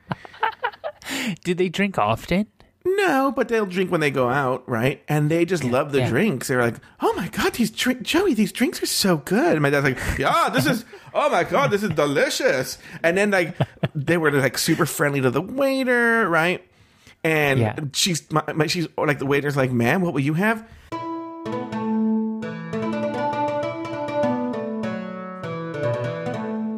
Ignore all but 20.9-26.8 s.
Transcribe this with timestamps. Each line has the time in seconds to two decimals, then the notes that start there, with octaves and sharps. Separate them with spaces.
20.92 E4
21.46 A3
21.52 B3
21.72 A3
22.42 E3
22.73 A3
22.82 E4
22.93 D4
23.03 D4
23.14 B3
23.18 D4
23.33 D4
23.48 D4
23.63 E4
23.85 E4
23.93 D4
24.08 D4
24.23 B3
24.53 A3
24.83 F#3
25.43 E3
25.74 D3
25.83 B2
25.94 B2
26.04 E3
26.26 B3
26.34 A3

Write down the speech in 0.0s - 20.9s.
Did they drink often? No, but they'll drink when they go out, right? And they just love the yeah. drinks. They're like, "Oh my god, these drink, Joey, these drinks are so good." And my dad's like, "Yeah, this is. Oh my god, this is delicious." And then like they were like super friendly to the waiter, right? And Yeah. she's my, my, she's like the waiter's like, "Ma'am, what will you have?"